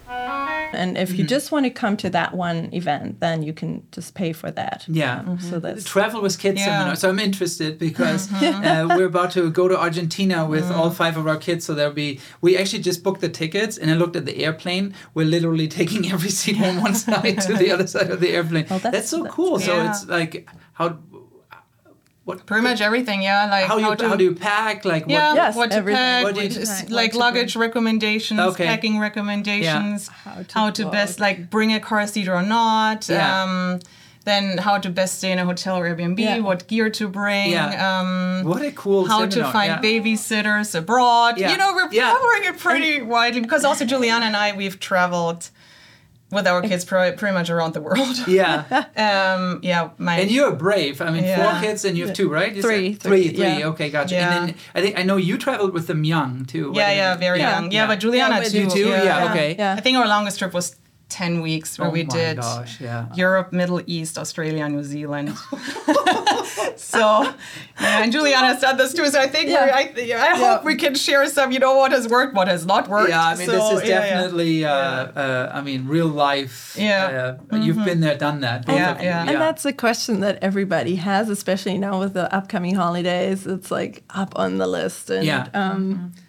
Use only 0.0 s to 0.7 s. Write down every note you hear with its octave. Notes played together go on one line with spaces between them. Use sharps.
B3
C#4
D#4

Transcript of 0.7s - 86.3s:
And if you mm-hmm. just want to come to that one event, then you can just pay for that. yeah. Um, so mm-hmm. that's Travel with kids Yeah. seminar. So I'm interested because uh, we're about to go to Argentina with mm. all five of our kids. So there'll be. We actually just booked the tickets, and I looked at the airplane. We're literally taking every seat from one side to the other side of the airplane. Oh, that's, that's- so cool. So Yeah. it's like how. What pretty much everything, yeah. Like how, you to, how do you pack like yeah, what Yes, what to everything. pack, What do you what do? is- like what to luggage recommendations, Okay. packing recommendations, How to how to best like bring a car seat or not. Yeah. Um, then how to best stay in a hotel or Airbnb, Yeah. what gear to bring. Yeah. Um, what a cool how to find yeah. babysitters abroad. Yeah. You know, we're Yeah. covering it pretty widely because also Juliana and I we've traveled with our kids pretty, pretty much around the world. Yeah. um, yeah, my And you're brave. I mean, Yeah. four kids and you have two, right? You Three, said? three, three, three. yeah. Okay, gotcha. Yeah. And then I think I know you traveled with them young too. yeah, yeah, very Yeah. young. Yeah, but Juliana Yeah, too. You too? Yeah, Yeah, okay. yeah. I think our longest trip was 10 weeks where Oh we my did gosh, yeah. Europe, Middle East, Australia, New Zealand. so, and Juliana said this too. So I think Yeah. we're, I, I hope we can share some, you know, what has worked, what has not worked. Yeah, I mean, So, this is yeah, yeah. definitely, Uh, uh, I mean, real life. Yeah. Uh, You've been there, done that. both Yeah, yeah. And that's a question that everybody has, especially now with the upcoming holidays. It's like up on the list. And Yeah. um,